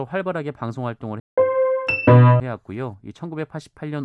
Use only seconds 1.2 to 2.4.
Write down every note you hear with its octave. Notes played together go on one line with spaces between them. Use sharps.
C5
E7
B2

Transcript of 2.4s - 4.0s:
해왔고요. 1988년